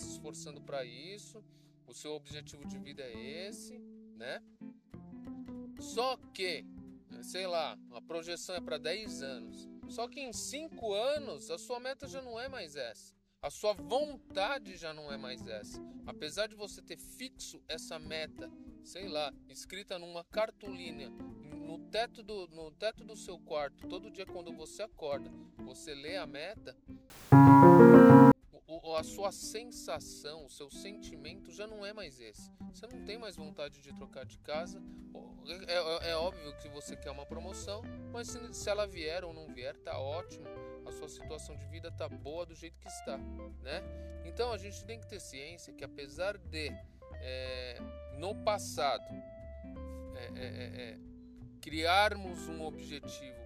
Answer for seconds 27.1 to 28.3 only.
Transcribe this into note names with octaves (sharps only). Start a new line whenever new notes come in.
C#3
C#3
F3
A#3
C4
C#3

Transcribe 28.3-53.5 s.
o, a sua sensação, o seu sentimento já não é mais esse. Você não tem mais vontade de trocar de casa. É, é, é óbvio que você quer uma promoção, mas se, se, ela vier ou não vier, tá ótimo. A sua situação de vida tá boa do jeito que está, né? Então a gente tem que ter ciência que apesar de é, no passado é, é, é, é criarmos um objetivo